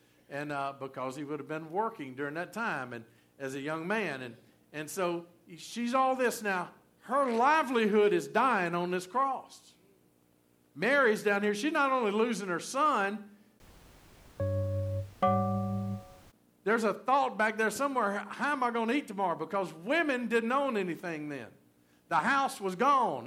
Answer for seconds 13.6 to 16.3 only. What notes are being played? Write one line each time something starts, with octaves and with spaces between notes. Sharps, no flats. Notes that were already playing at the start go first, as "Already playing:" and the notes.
G2 C#5
G#2 G3 C#5 F#5 D6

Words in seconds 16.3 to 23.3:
There's a thought back there somewhere. How am I going to eat tomorrow? Because women didn't own anything then. The house was gone,